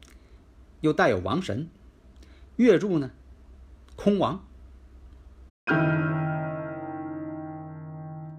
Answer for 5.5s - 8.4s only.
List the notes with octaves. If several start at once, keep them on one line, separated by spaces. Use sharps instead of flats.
F#1 D#3 E4 F6 G6 D#7